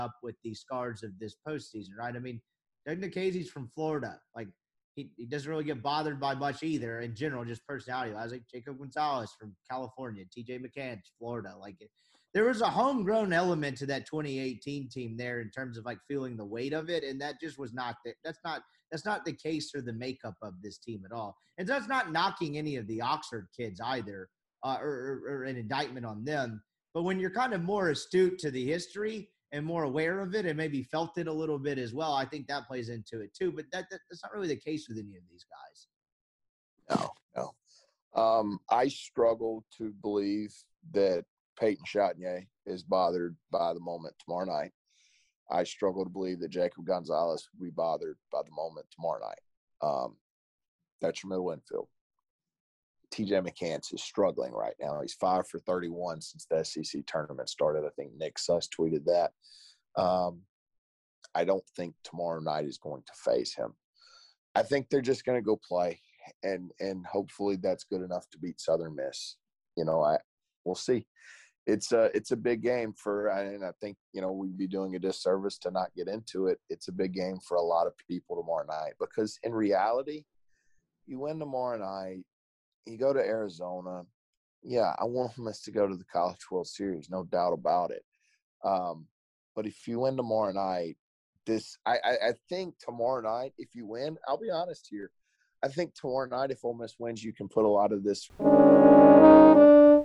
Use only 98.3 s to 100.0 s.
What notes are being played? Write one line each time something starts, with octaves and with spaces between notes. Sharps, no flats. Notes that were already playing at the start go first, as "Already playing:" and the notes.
F#2 D#3 G#3 C#4 D4
D4
D#4
D4